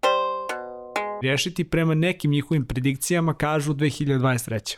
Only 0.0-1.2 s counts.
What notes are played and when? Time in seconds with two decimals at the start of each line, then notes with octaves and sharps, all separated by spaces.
0.03 G3 C5
0.49 B2
0.96 G#3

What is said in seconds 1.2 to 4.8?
rešiti, prema nekim njihovim predikcijama kažu 2023.